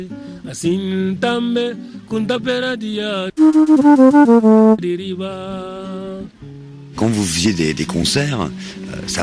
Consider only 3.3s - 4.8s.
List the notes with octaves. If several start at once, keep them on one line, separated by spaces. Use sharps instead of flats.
D#4
D#4
D#4
C4
D4
C4
D4
A#3
A3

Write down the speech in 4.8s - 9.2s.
diriba. Quand vous faisiez des, concerts, euh, ça